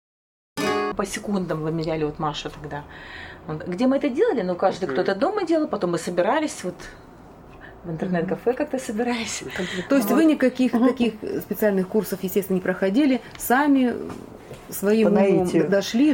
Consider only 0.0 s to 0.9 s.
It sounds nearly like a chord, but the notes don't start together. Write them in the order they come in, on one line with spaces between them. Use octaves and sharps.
D4 G#3 F#4 G#4